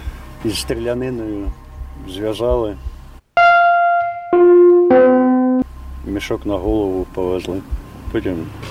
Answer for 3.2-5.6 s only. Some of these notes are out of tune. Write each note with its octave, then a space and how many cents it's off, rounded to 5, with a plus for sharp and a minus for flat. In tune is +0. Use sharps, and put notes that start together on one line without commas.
F5 -10
F4 +20
C4 -45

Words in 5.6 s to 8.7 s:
мішок на голову повезли. Потім